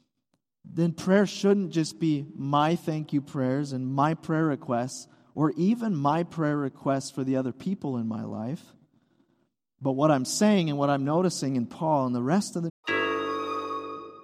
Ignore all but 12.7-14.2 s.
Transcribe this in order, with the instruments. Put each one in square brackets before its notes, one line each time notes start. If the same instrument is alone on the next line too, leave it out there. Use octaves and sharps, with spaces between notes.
[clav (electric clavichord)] G1 E4 A#5 [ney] C#6 [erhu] D#6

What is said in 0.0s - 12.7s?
then prayer shouldn't just be my thank you prayers and my prayer requests, or even my prayer requests for the other people in my life. But what I'm saying and what I'm noticing in Paul and the rest of the